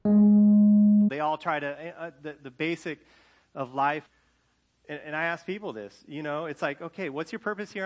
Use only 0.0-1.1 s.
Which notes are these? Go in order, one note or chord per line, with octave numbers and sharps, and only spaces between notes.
G#3